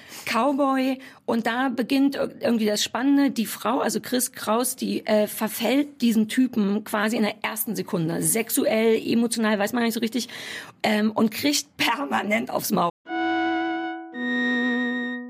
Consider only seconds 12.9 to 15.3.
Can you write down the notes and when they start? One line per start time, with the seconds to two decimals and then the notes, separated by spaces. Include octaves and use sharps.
13.10 E4 F#5
14.17 B3 A#6